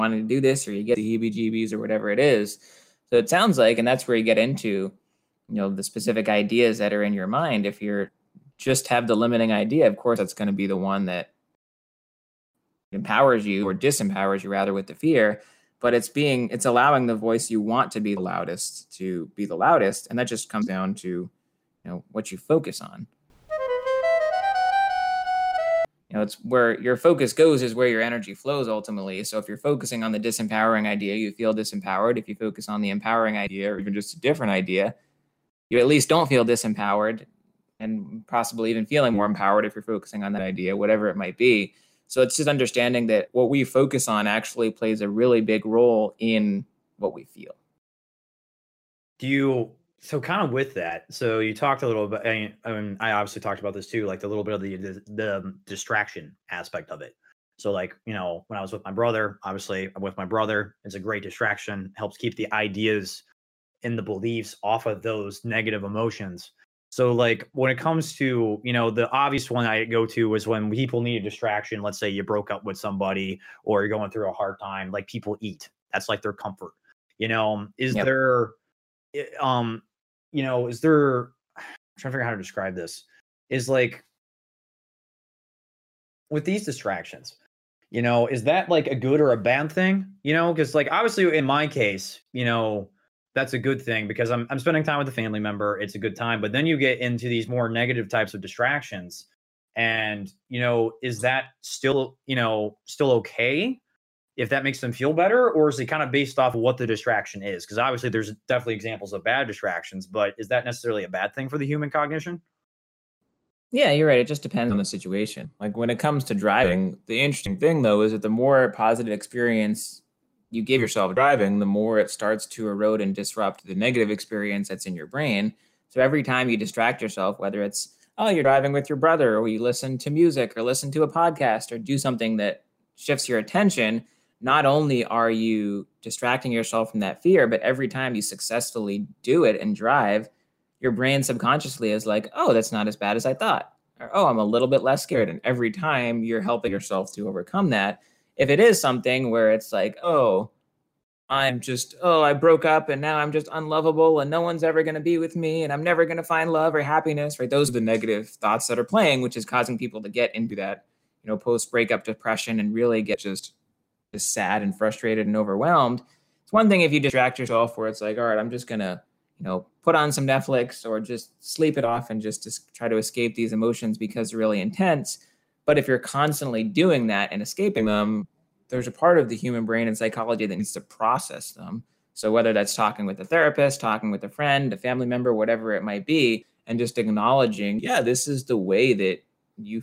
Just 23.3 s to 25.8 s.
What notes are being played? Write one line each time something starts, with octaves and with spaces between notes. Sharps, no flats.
D#5
C5
B4
C5
E5
D#5
F#5
G5
F#5
G5
F#5
F#5
F#5
E5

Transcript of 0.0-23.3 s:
wanting to do this or you get the heebie jeebies or whatever it is. So it sounds like and that's where you get into you know the specific ideas that are in your mind if you're just have the limiting idea of course that's going to be the one that empowers you or disempowers you rather with the fear but it's being it's allowing the voice you want to be the loudest to be the loudest and that just comes down to you know what you focus on.